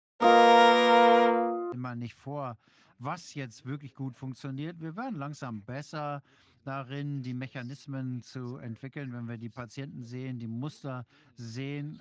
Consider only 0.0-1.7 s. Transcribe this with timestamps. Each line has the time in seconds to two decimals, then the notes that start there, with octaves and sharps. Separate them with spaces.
0.22 A#3 F4 A#4 B4 D#5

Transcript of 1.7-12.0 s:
immer nicht vor, was jetzt wirklich gut funktioniert. Wir werden langsam besser darin, die Mechanismen zu entwickeln, wenn wir die Patienten sehen, die Muster sehen.